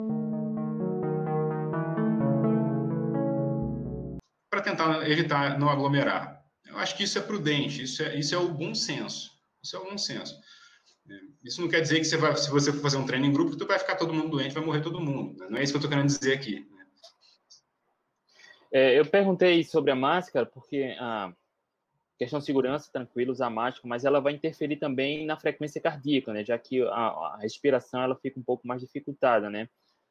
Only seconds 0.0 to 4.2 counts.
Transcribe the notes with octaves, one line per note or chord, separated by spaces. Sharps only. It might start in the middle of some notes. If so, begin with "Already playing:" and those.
Already playing: A3
D#3
D#3
D#3
F#3
D#3
D#3
D#3
E3
A3
C#3
A3
C#3
E3
C#4
C#3
B1
B1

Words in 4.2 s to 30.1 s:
para tentar evitar não aglomerar. Eu acho que isso é prudente, isso é, isso é o bom senso, isso é o bom senso. É, isso não quer dizer que você vai, se você for fazer um treino em grupo, que tu vai ficar todo mundo doente, vai morrer todo mundo. Né? Não é isso que eu estou querendo dizer aqui. É, eu perguntei sobre a máscara porque a questão de segurança, tranquilo, usar máscara, mas ela vai interferir também na frequência cardíaca, né? Já que a, a respiração ela fica um pouco mais dificultada, né?